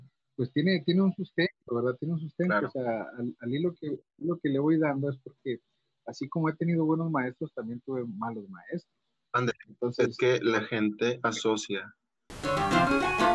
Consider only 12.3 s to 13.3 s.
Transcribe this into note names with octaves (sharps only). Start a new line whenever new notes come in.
D3 C#5
G2 G4
C3 F3 C4 F4
C#4 G#4
F#4 F#5 G#5
A3 A#3 F4 B4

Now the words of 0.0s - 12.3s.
pues tiene, tiene un sustento, ¿verdad? Tiene un sustento. O sea, al, hilo que, lo que le voy dando es porque así como he tenido buenos maestros, también tuve malos maestros. Entonces, es que la gente asocia